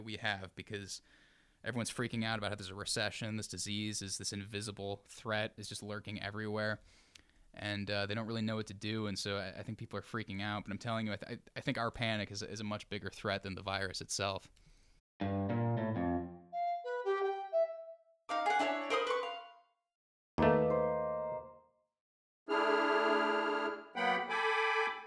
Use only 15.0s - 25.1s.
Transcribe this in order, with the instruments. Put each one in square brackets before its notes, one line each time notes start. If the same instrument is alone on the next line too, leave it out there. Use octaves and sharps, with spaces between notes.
[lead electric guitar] G2
A#2
A2
F2
[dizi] F5
B4
G4
G5
E5
[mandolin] D#4 F5 D6
G#4 F#5
D4 E4 B4 C#5
A#4 C5 B5 D#6
B4 C6 C#6
F5
[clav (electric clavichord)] D#2 A3 [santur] A#3 B4 D#5
[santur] C5
[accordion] A3 D4 E4 G#4 F6
F#3 A#3 B3 F#5 G5 B5
A4 G5 G#5 B5 D6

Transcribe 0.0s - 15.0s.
we have because everyone's freaking out about how there's a recession, this disease is this invisible threat is just lurking everywhere, and uh, they don't really know what to do, and so I, I think people are freaking out. But I'm telling you, I, th- I think our panic is, is a much bigger threat than the virus itself